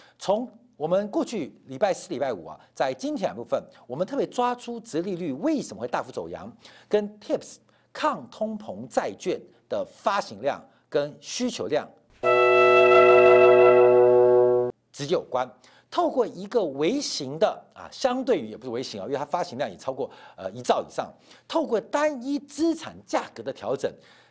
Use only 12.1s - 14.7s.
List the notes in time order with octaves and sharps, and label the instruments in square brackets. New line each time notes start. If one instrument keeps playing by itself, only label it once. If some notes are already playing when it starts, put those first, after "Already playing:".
[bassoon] B2 [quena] E5